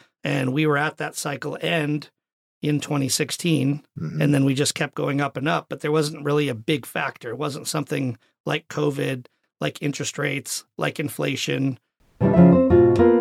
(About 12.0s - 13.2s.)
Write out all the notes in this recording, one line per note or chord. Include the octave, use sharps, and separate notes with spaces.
B2 D#3 G3 C#4 D4 E4
C#3 F3 E4 E5
C4 C5
G#2 B2 F4 F#4
A#3 B3 F4 A4 A#4